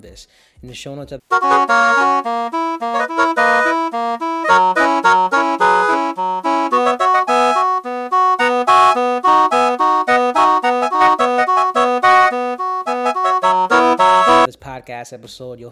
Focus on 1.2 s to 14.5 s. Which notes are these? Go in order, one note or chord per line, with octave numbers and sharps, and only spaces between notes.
F#4 A#4
C#4 F#4
G#4 B4
A#3 A#4 C#5
C#4 F#4
A#3
E4
A#3
C#5
B4 D#5
E4
A#4 C#5
A#3 B4 D#5
E4
A#3
E4
D#5
F#3 A#4 C#5
C#4 E4 B4 D#5
F#3 A#4 C#5
C#4 E4 A#4 C#5
F#3 G#4 B4
C#4 E4
F#3
C#4 E4
B3 F#4
C#5 E5
F#4 C#5 E5
D#5 F#5
B3 E5 G#5
F#4
B3
F#4
B3 F#5 A#5
F#4 E5 G#5
B3
D#4 F#4
B3 E5 G#5
D#4 F#4
B3 D#5 F#5
D#4 F#4 E5 G#5
B3 F#5 A#5
E5 G#5
D#4 F#4
D#5 F#5
B3 C#5 E5
D#5 F#5
F#4
E5 G#5
B3 C#5 E5
F#4 D#5 F#5
B3
F#4
B3 E5 G#5
E5 G#5
F#4
C#5 E5
F#3 C#5 E5
B3 E4 A#4 C#5
F#3 C#5 E5
B3 E4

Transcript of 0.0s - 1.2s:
this. In the show notes of